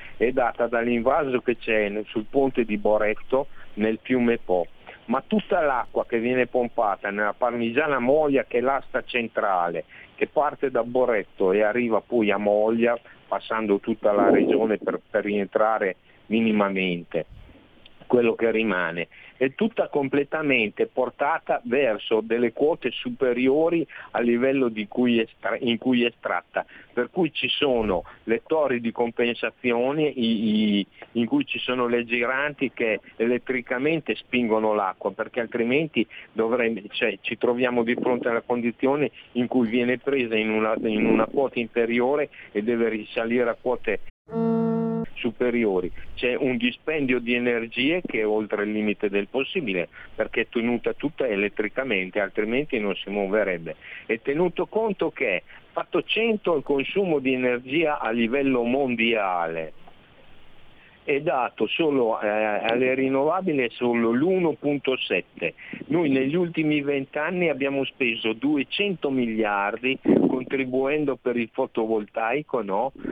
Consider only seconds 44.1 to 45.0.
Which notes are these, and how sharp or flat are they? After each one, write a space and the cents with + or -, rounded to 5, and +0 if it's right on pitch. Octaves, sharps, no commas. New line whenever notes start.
E3 +0 A#3 -45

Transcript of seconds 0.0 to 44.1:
è data dall'invaso che c'è sul ponte di Boretto nel fiume Po ma tutta l'acqua che viene pompata nella parmigiana Moglia che è l'asta centrale, che parte da Boretto e arriva poi a Moglia, passando tutta la regione per, per rientrare minimamente quello che rimane è tutta completamente portata verso delle quote superiori al livello cui estra- in cui è estratta, per cui ci sono le torri di compensazione i, i, in cui ci sono le giranti che elettricamente spingono l'acqua, perché altrimenti dovremmo, cioè, ci troviamo di fronte alla condizione in cui viene presa in una, in una quota inferiore e deve risalire a quote